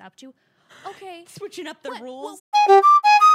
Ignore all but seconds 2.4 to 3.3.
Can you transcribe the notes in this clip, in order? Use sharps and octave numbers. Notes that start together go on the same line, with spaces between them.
G#5
G4
D6
G#5
D#6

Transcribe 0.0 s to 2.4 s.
up to. Okay, Switching up the what, rules.